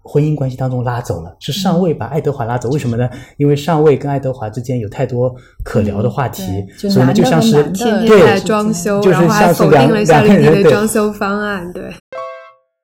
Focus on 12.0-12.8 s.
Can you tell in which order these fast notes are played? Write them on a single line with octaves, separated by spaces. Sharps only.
C5 E5 C#6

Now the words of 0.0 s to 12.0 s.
婚姻关系当中拉走了，是上尉把爱德华拉走，为什么呢？因为上尉跟爱德华之间有太多可聊的话题，所以呢，就像是对装修，就是像是两两个人的装修方案，对。